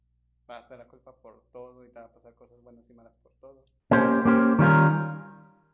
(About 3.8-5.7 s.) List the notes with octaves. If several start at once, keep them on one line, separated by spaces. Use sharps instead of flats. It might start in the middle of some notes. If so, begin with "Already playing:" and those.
A#3 C#4 G4 C5
A#3 C#4 G4 C5
D#3 G3 C#4 F4 A#4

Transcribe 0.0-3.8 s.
vas a dar la culpa por todo y te va a pasar cosas buenas y malas por todo.